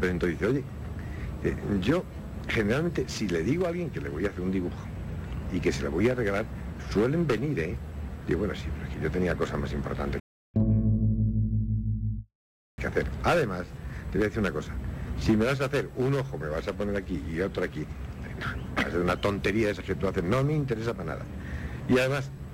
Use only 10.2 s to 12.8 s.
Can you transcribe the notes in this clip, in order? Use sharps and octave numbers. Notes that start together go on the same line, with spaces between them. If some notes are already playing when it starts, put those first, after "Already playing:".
G#1 A2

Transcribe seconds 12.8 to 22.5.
que hacer. Además, te voy a decir una cosa, si me vas a hacer un ojo, me vas a poner aquí y otro aquí, va a ser una tontería esa que tú haces, no me interesa para nada. Y además,